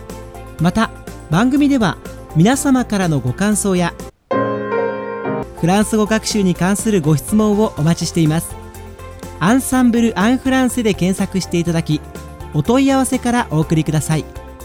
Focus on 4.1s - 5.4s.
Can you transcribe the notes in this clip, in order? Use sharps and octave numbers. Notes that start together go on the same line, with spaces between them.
A#2 G#3 C#4 C5
A#4
C5
C3 D#3 G#3 D#4 A#4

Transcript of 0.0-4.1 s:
また番組では皆様からのご感想や